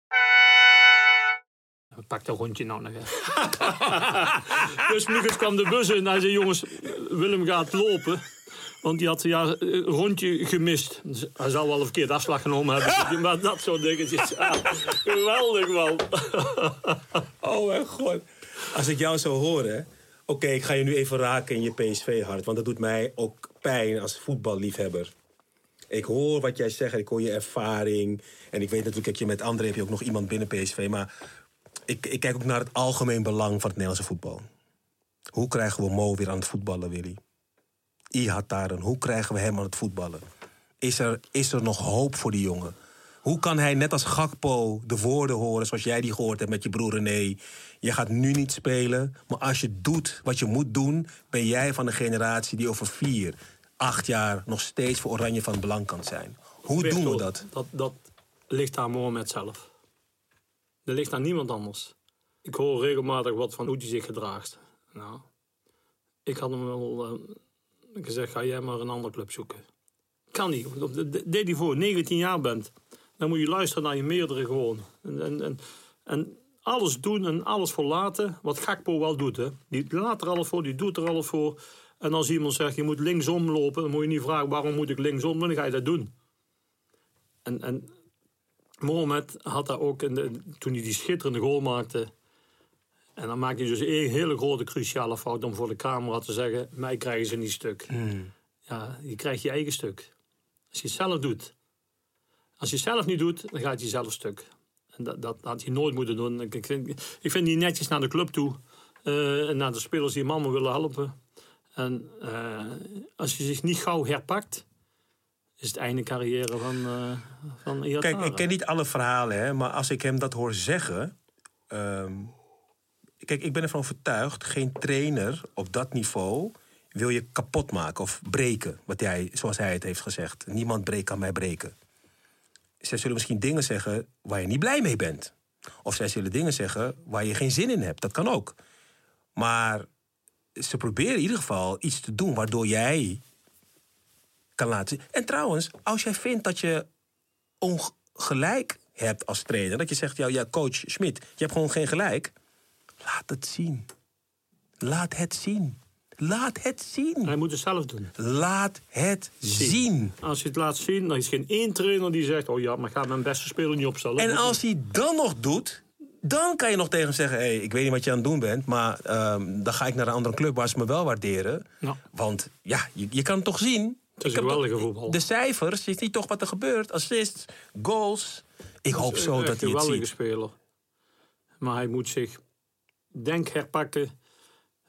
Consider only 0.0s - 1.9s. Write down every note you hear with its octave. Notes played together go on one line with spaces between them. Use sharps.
A4 B4 F#5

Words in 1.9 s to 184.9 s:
Pak dat rondje nou nog even. dus Michels kwam de bus in. Hij zei, jongens, Willem gaat lopen. Want die had ja, een rondje gemist. Dus hij zou wel een verkeerde afslag genomen hebben. maar dat soort dingetjes. Ja, geweldig, man. Oh mijn god. Als ik jou zo hoor, hè. Oké, ik ga je nu even raken in je PSV-hart. Want dat doet mij ook pijn als voetballiefhebber. Ik hoor wat jij zegt, ik hoor je ervaring. En ik weet natuurlijk dat je met André heb je ook nog iemand binnen PSV. Maar ik, ik kijk ook naar het algemeen belang van het Nederlandse voetbal. Hoe krijgen we Mo weer aan het voetballen, Willy? Ihataren, hoe krijgen we hem aan het voetballen? Is er, is er nog hoop voor die jongen? Hoe kan hij net als Gakpo de woorden horen zoals jij die gehoord hebt met je broer René? Je gaat nu niet spelen, maar als je doet wat je moet doen... ben jij van de generatie die over vier, acht jaar... nog steeds voor Oranje van belang kan zijn. Hoe doen we dat? dat? Dat ligt aan Mohamed zelf. Dat ligt aan niemand anders. Ik hoor regelmatig wat van hoe hij zich gedraagt. Nou, ik had hem wel eh, gezegd, ga jij maar een andere club zoeken. Kan niet. Dat deed hij voor. 19 jaar bent. Dan moet je luisteren naar je meerdere gewoon. En, en, en, en alles doen en alles voor laten. Wat Gakpo wel doet. Hè. Die laat er alles voor, die doet er alles voor. En als iemand zegt, je moet linksom lopen... dan moet je niet vragen, waarom moet ik linksom? Dan ga je dat doen. En, en Mohamed had dat ook in de, toen hij die schitterende goal maakte. En dan maak je dus één hele grote cruciale fout om voor de camera te zeggen: mij krijgen ze niet stuk. Ja, je krijgt je eigen stuk. Als je het zelf doet. Als je het zelf niet doet, dan gaat je zelf stuk. En dat, dat had je nooit moeten doen. Ik, ik, vind, ik vind die netjes naar de club toe. eh, en naar de spelers die hem allemaal willen helpen. En eh, als je zich niet gauw herpakt, is het einde carrière van, uh, van Iatara. Kijk, ik ken niet alle verhalen, hè, maar als ik hem dat hoor zeggen. ehm, kijk, ik ben ervan overtuigd: geen trainer op dat niveau wil je kapot maken of breken. Wat hij, zoals hij het heeft gezegd. Niemand breekt kan mij breken. Zij zullen misschien dingen zeggen waar je niet blij mee bent. Of zij zullen dingen zeggen waar je geen zin in hebt. Dat kan ook. Maar ze proberen in ieder geval iets te doen waardoor jij kan laten. En trouwens, als jij vindt dat je ongelijk hebt als trainer, dat je zegt, ja, coach Schmid, je hebt gewoon geen gelijk. Laat het zien. Laat het zien. Laat het zien. Hij moet het zelf doen. Laat het zien. Als je het laat zien, dan is geen één trainer die zegt: Oh ja, maar ik ga mijn beste speler niet opstellen. En als hij dan nog doet, dan kan je nog tegen hem zeggen: hey, ik weet niet wat je aan het doen bent, maar ehm, dan ga ik naar een andere club waar ze me wel waarderen. Ja. Want ja, je, je kan het toch zien. Het is een geweldige voetbal. De cijfers, je ziet toch wat er gebeurt. Assists, goals. Ik hoop zo dat hij een het geweldige ziet. speler. Maar hij moet zich, denk herpakken,